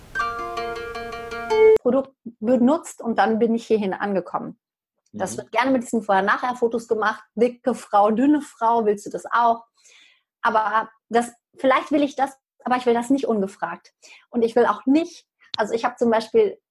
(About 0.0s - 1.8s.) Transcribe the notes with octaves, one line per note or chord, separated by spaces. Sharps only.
G6
A#3 D6 F6
F4
A#3
A#3
A#3
A#3
A#3
A4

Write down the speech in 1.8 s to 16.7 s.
Produkt benutzt und dann bin ich hierhin angekommen. Das mhm. wird gerne mit diesen Vorher-Nachher-Fotos gemacht. Dicke Frau, dünne Frau, willst du das auch? Aber das, vielleicht will ich das, aber ich will das nicht ungefragt. Und ich will auch nicht, also ich habe zum Beispiel